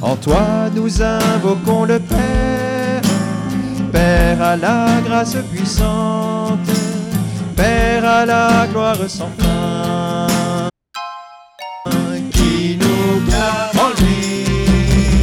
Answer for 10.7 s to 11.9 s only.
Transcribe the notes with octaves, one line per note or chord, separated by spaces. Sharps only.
F5 G#5 C6 E6 G6
D5 F#5 A#5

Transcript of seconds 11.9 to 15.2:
qui nous garde en lui.